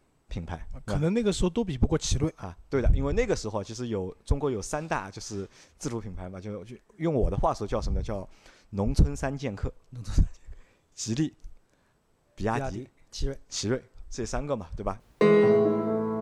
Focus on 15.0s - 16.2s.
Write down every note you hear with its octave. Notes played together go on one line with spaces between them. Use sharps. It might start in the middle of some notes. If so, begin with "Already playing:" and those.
E3 G#3
A2
E4
A3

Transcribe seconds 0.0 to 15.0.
品牌，可能那个时候都比不过奇瑞啊。对的，因为那个时候其实有中国有三大就是自主品牌嘛，就就用我的话说叫什么呢？叫农村三剑客，农村三剑客，吉利、比亚迪、奇瑞、奇瑞这三个嘛，对吧？